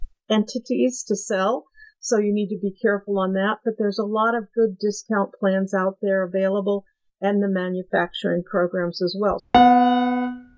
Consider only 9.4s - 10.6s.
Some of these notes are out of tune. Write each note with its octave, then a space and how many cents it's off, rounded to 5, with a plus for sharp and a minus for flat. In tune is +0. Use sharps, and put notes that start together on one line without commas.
B3 +15 F#5 -30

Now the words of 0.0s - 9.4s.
entities to sell. So you need to be careful on that. But there's a lot of good discount plans out there available and the manufacturing programs as well.